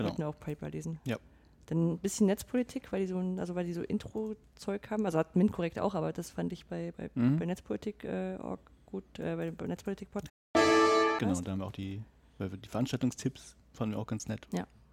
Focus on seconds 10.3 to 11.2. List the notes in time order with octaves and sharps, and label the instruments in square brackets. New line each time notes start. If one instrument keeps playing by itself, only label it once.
[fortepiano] E4 [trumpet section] G#4 A4 D5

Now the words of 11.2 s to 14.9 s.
Genau, da haben wir auch die, die Veranstaltungstipps fanden wir auch ganz nett. Ja.